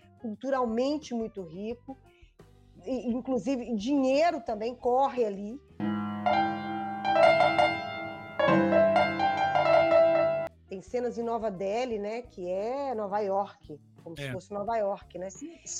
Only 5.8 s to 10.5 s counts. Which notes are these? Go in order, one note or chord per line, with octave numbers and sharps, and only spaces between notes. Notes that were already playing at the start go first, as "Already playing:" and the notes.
Already playing: G#2 E3
F5
G5
G5
E5
F5
F5
F5
C#5
G2 E3 C5
E5
F5
G5
G5
F5
E5
F5
E5
E5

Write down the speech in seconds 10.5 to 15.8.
tem cenas em Nova Delhi, né, que é Nova York, como se É. fosse Nova York, né? Sempre,